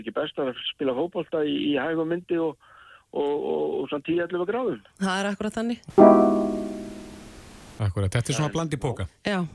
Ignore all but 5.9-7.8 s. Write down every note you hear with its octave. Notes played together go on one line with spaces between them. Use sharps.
G#3 B3 D#4 E4 F#4 G4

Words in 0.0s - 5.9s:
ekki best að spila fókbalta í, í hægum myndi og og, og, og svona 10-11 gráðum. Það er akkurat þannig.